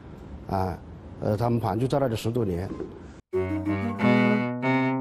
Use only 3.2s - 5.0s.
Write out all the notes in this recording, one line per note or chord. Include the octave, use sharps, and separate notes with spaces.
F#2 F#4
D#4
G2 D#4
A#3
B2 G#3
C3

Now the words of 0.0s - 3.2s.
啊，呃，他们盘踞在那里十多年，